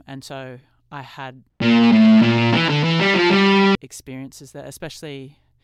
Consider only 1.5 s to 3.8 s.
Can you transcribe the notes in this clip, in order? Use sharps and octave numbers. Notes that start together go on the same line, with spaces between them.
A#2
A2
A#2
E3
D3
E3
G3
F3
G3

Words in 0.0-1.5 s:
and so I had